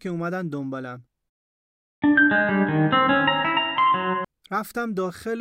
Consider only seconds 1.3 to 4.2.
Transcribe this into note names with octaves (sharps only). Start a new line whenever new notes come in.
D4
G6
G#3
G3
D#3
C4
C#4
A#5
E4
A#5
C6
F#3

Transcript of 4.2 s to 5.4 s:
رفتم داخل